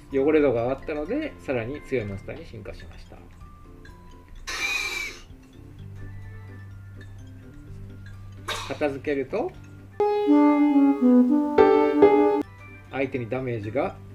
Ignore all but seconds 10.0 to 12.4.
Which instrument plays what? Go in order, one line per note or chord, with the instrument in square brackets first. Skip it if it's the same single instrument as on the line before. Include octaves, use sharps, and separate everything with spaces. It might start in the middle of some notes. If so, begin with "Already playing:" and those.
Already playing: [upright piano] G#4
[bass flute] D4
C#4
B3
D4
[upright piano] G4 A4
G#4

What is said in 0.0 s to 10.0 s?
汚れ度が上がったのでさらに強いモンスターに進化しました。片付けると